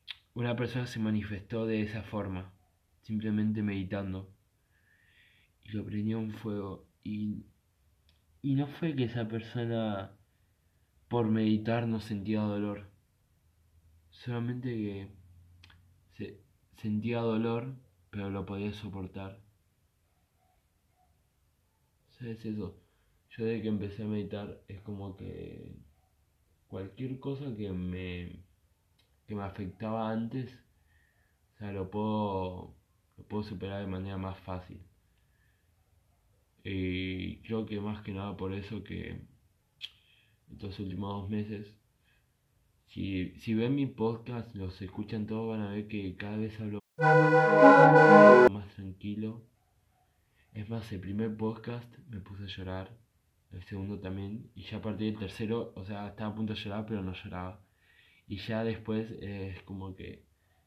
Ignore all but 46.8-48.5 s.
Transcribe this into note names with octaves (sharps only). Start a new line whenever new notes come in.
D#3 B4
D#3
D#3
G#3
C#4
D#3
D#3 B4
G#3
B2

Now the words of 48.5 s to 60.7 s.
más tranquilo. Es más, el primer podcast me puse a llorar, el segundo también, y ya a partir del tercero, o sea, estaba a punto de llorar, pero no lloraba. Y ya después es como que